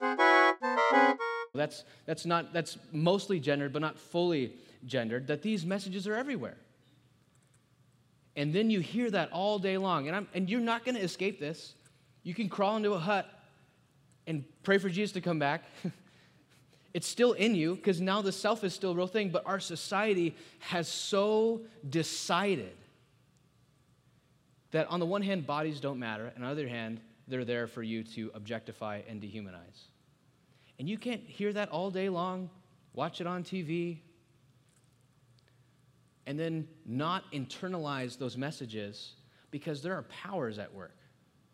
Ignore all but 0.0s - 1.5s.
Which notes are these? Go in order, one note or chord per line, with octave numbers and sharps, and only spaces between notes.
C4 G#4 C5 F#5
E4 F#4 B4 C#5 G#5 C#6
B3 C5 A5
A#4 D5 E5 A#5 C6
C4 C#4 G#4 B4 F#5 G#5
A#4 C#6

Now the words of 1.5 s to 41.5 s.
That's, that's, not, that's mostly gendered, but not fully gendered, that these messages are everywhere. And then you hear that all day long. And, I'm, and you're not going to escape this. You can crawl into a hut and pray for Jesus to come back. it's still in you because now the self is still a real thing, but our society has so decided that on the one hand, bodies don't matter, and on the other hand, they're there for you to objectify and dehumanize. And you can't hear that all day long, watch it on TV, and then not internalize those messages because there are powers at work,